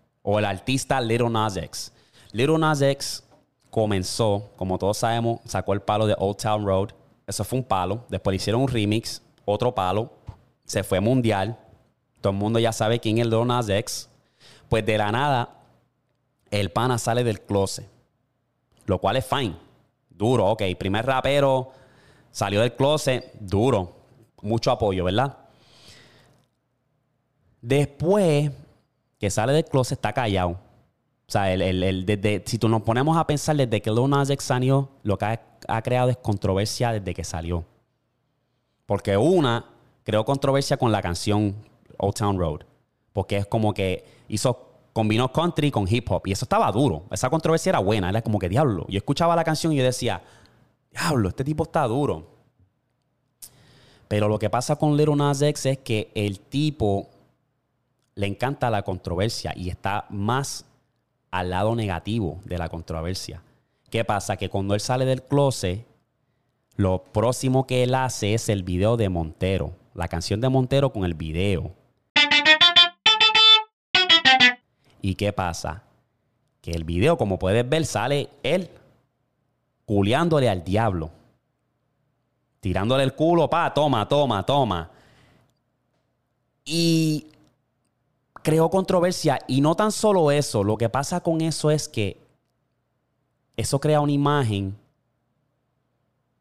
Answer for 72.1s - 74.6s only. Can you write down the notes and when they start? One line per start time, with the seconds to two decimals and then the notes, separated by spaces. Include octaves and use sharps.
72.17 D4
72.32 D4
72.46 D#4
72.61 F4
72.77 F4
73.07 A4
73.21 A4
73.35 A4
73.95 F#4
74.10 E4
74.26 C4
74.40 B3